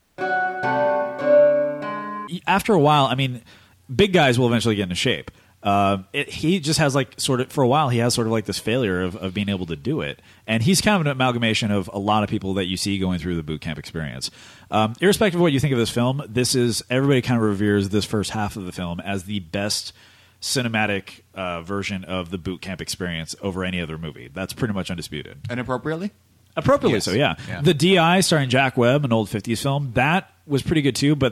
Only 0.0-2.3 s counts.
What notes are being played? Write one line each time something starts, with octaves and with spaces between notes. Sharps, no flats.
F#3 F#4
C3 G3 A3 F#4 F#5
D3 C4 C#5
G#3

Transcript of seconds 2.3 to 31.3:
after a while. I mean, big guys will eventually get into shape. Uh, it, he just has like sort of for a while he has sort of like this failure of, of being able to do it, and he's kind of an amalgamation of a lot of people that you see going through the boot camp experience. Um, irrespective of what you think of this film, this is everybody kind of reveres this first half of the film as the best cinematic uh, version of the boot camp experience over any other movie. That's pretty much undisputed. Inappropriately? Appropriately Yes. so, yeah. Yeah. The DI starring Jack Webb, an old '50s film, that was pretty good too, but